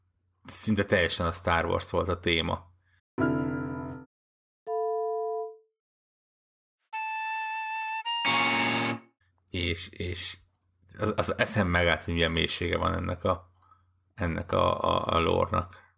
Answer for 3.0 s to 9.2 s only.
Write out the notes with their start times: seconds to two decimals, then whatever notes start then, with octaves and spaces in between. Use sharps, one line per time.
3.18 F1 D3 E4 F6
4.67 A4 F5 B5
6.93 A5
8.05 A#5
8.26 A#2 C#4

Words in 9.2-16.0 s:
és, és az, az eszem megállt, hogy milyen mélysége van ennek a, ennek a, a, a lore-nak.